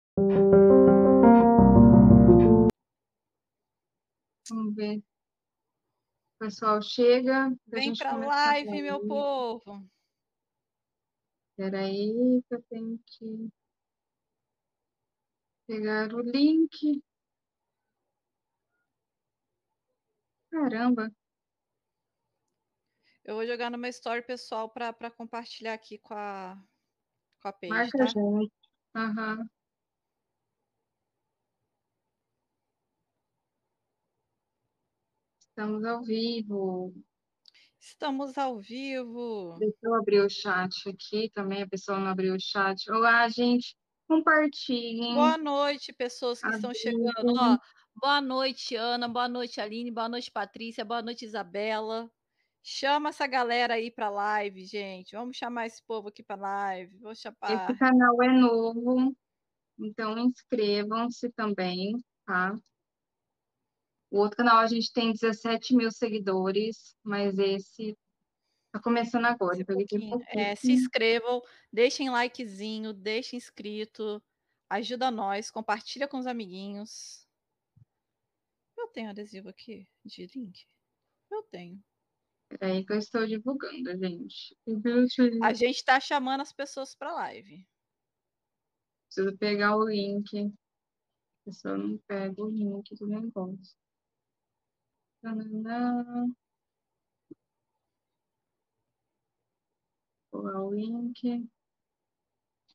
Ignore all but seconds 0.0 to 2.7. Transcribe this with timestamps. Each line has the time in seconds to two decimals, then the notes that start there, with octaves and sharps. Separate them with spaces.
0.17 G3
0.36 G3
0.53 G3
0.70 C4
0.87 G3
1.05 C4
1.23 A#3
1.40 A#3
1.58 C2
1.75 A#2
1.93 C2
2.10 A#2
2.28 F3
2.45 A3